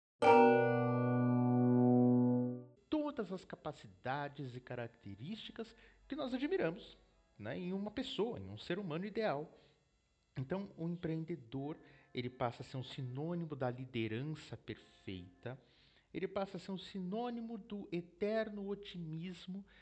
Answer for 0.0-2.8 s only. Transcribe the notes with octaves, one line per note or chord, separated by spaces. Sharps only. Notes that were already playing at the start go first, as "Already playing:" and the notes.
B2 D4 A#4 G5 A#5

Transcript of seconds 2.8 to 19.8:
todas as capacidades e características que nós admiramos né? em uma pessoa, em um ser humano ideal. Então, o empreendedor ele passa a ser um sinônimo da liderança perfeita, ele passa a ser um sinônimo do eterno otimismo.